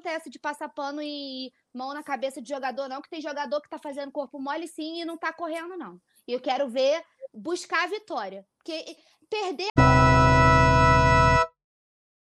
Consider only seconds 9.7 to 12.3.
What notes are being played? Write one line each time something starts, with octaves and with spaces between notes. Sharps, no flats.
D#1 C3 B4 E5 E6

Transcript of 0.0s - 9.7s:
tem essa de passar pano e mão na cabeça de jogador, não, que tem jogador que tá fazendo corpo mole sim e não tá correndo, não. E eu quero ver buscar a vitória. Porque perder